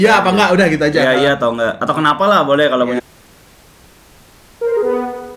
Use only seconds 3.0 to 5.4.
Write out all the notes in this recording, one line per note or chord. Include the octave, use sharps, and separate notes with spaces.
A#4
C5
A#4
G#4
B3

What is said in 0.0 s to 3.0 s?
Iya apa enggak udah gitu aja. Ya iya atau enggak? Atau kenapa lah boleh kalau mau Iya.